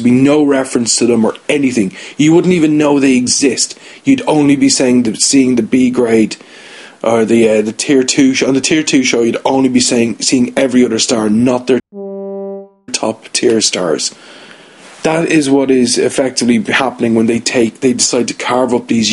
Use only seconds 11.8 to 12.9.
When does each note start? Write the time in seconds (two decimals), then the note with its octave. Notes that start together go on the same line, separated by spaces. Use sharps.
11.94 G3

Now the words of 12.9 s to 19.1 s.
top tier stars that is what is effectively happening when they take they decide to carve up these